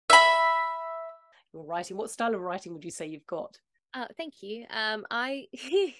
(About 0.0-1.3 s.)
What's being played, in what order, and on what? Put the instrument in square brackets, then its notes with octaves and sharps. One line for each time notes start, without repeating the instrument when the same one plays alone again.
[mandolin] E5 B5